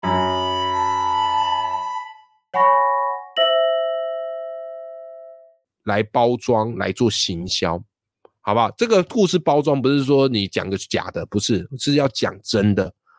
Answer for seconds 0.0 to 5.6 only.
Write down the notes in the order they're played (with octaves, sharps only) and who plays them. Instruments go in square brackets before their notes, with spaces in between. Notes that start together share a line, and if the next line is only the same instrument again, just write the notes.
[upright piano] F#2 [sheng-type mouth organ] B5
[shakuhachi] A5
[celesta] C#5 F#5 G#5 B5 C#6 A#6
C5 E5 E6 A#6 F#7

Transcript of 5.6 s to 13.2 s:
来包装来做行销，好不好？这个故事包装不是说你讲个假的，不是，是要讲真的，